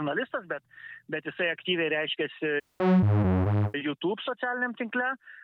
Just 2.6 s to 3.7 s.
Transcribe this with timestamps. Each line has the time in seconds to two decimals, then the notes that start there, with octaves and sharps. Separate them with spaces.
2.80 F#3
3.02 G#2
3.24 F#2
3.46 G#2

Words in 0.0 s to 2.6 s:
žurnalistas, bet, bet jisai aktyviai reiškėsi